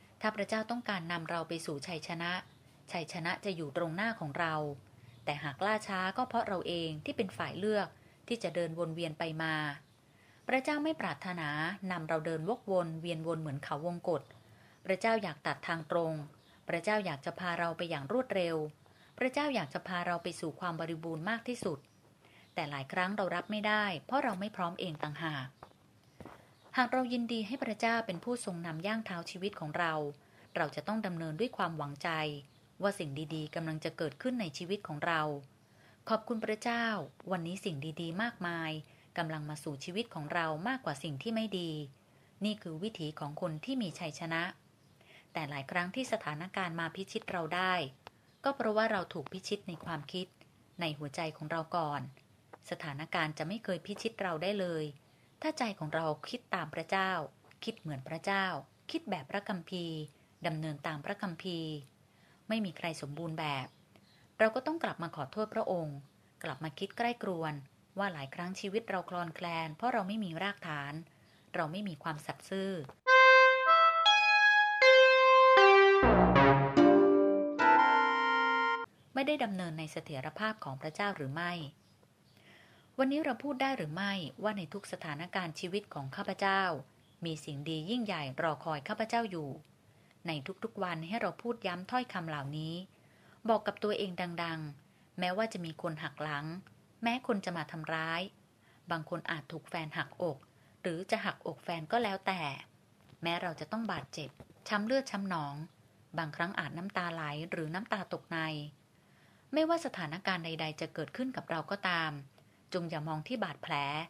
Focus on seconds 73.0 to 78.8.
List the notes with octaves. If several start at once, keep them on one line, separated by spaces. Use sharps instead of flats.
C5
E5
G#5
C5
G4
B1
C#3
G3 D4 F4 D5
C4 E4 A#4 B4 A5
A#4 C6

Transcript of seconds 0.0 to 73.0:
ถ้าพระเจ้าต้องการนำเราไปสู่ชัยชนะชัยชนะจะอยู่ตรงหน้าของเราแต่หากล่าช้าก็เพราะเราเองที่เป็นฝ่ายเลือกที่จะเดินวนเวียนไปมาพระเจ้าไม่ปรารถนานำเราเดินวกวนเวียนวนเหมือนเขาวงกฏพระเจ้าอยากตัดทางตรงพระเจ้าอยากจะพาเราไปอย่างรวดเร็วพระเจ้าอยากจะพาเราไปสู่ความบริบูรณ์มากที่สุดแต่หลายครั้งเรารับไม่ได้ เพราะเราไม่พร้อมเองต่างหากหากเรายินดีให้พระเจ้าเป็นผู้ทรงนำย่างเท้าชีวิตของเราเราจะต้องดำเนินด้วยความหวังใจว่าสิ่งดีๆกำลังจะเกิดขึ้นในชีวิตของเราขอบคุณพระเจ้าวันนี้สิ่งดีๆ มากมายกำลังมาสู่ชีวิตของเรามากกว่าสิ่งที่ไม่ดีนี่คือวิถีของคนที่มีชัยชนะแต่หลายครั้งที่สถานการณ์มาพิชิตเราได้ก็เพราะว่าเราถูกพิชิตในความคิดในหัวใจของเราก่อนสถานการณ์จะไม่เคยพิชิตเราได้เลยถ้าใจของเราคิดตามพระเจ้าคิดเหมือนพระเจ้าคิดแบบพระคัมภีร์ดำเนินตามพระคัมภีร์ไม่มีใครสมบูรณ์แบบเราก็ต้องกลับมาขอโทษพระองค์กลับมาคิดใกล้กรวนว่าหลายครั้งชีวิตเราคลอนแคลน เพราะเราไม่มีรากฐานเราไม่มีความสัตย์ซื่อ